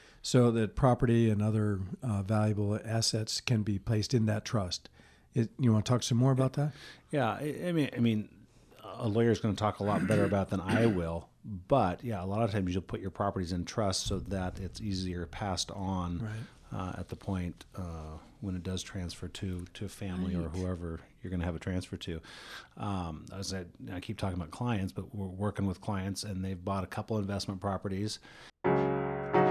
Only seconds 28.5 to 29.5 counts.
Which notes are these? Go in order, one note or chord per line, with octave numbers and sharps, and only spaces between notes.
C#2 C#3 F#3
C#3 F#3 D#4 F#4